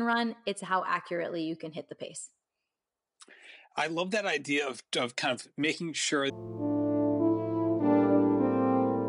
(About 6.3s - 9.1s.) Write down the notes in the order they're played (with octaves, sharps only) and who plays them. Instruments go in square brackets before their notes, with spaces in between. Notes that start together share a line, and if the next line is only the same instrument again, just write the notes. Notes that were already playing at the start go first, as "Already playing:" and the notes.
Already playing: [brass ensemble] A2 F3 A3
D4
E4
A2 G3 A#3 D4
D4
C4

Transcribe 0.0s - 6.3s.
run, it's how accurately you can hit the pace. I love that idea of, of kind of making sure